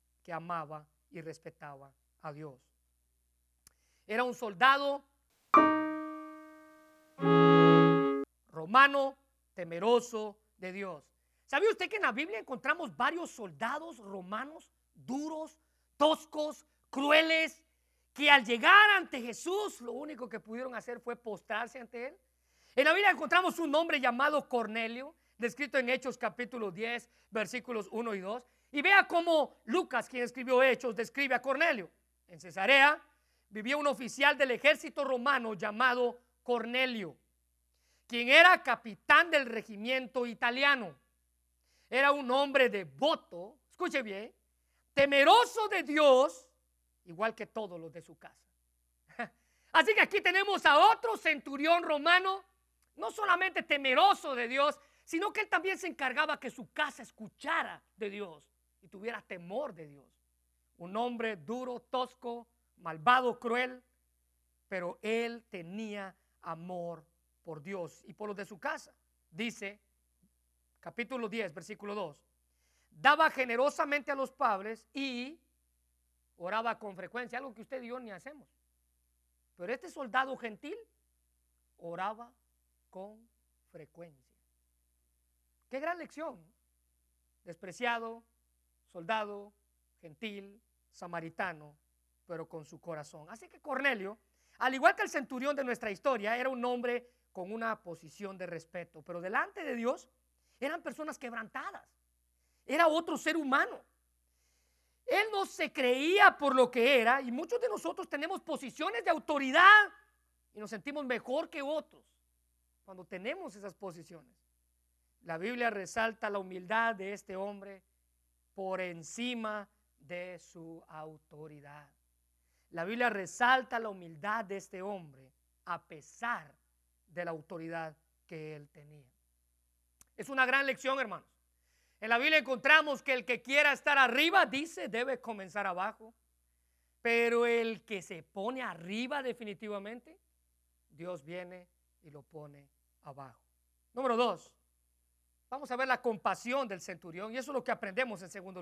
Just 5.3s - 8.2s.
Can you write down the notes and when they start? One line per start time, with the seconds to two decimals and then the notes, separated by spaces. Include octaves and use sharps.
5.54 D#4 D6
7.21 E3 C#4 G#4